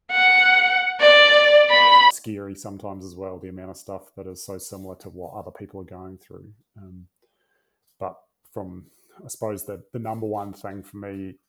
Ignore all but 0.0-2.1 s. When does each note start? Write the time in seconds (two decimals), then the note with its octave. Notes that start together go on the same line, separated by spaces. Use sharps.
0.11 F#5
1.00 D5
1.70 B5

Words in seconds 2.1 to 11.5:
scary sometimes as well the amount of stuff that is so similar to what other people are going through um, but from I suppose that the number one thing for me